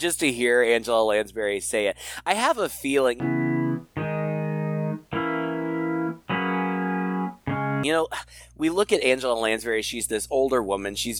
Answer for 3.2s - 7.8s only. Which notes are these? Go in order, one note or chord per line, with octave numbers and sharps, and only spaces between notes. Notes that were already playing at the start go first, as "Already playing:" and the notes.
Already playing: C#3 E3 B3 E4
D#3 G#3 D#4
E3 A#3 C#4 E4
F#3 A#3 C#4 G#4 B4
C#3 G#3 C#4